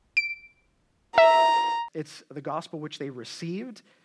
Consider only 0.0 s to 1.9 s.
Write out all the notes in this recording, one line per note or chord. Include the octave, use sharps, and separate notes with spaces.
D7
E5 A#5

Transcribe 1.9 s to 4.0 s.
it's the gospel which they received,